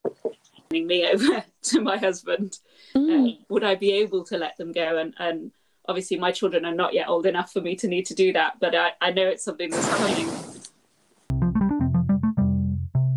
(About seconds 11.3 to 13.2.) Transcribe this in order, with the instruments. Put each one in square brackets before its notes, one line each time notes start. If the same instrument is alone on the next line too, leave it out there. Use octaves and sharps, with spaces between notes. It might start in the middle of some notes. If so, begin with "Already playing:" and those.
Already playing: [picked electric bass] C2 C3
F3
A3
G3
D4
F2 C3 C4
F3
G3
A3
F2 C3 G3
C3